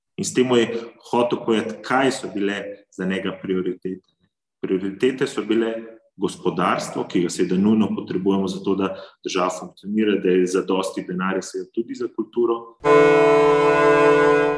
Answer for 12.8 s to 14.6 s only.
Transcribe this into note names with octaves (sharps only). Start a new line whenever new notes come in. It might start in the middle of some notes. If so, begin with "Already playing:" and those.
D3 E3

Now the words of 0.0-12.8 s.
In s tem je hotel povedati, kaj so bile za njega prioritete. Prioritete so bile gospodarstvo, ki ga seveda nujno potrebujemo, zato da država funkcionira, da je za dosti denarja, seveda tudi za kulturo,